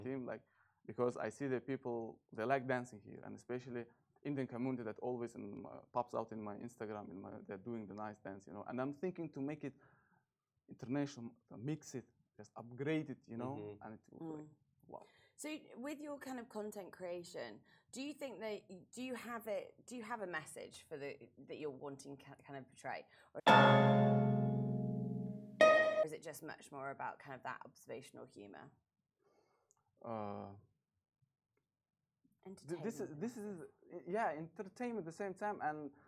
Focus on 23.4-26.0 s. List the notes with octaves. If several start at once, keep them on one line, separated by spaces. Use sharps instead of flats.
B1 C3 G#3 C#5 F5 A5
D#5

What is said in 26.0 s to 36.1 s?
is it just much more about kind of that observational humor? Uh, Entertainment. this is this is yeah entertainment at the same time and